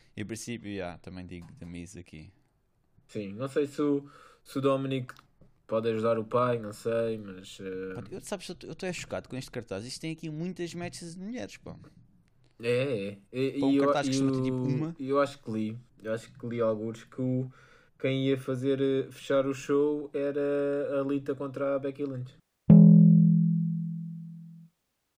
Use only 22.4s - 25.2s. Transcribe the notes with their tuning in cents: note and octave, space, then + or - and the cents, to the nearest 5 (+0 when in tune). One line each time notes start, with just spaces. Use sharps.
E3 +5 G#3 +0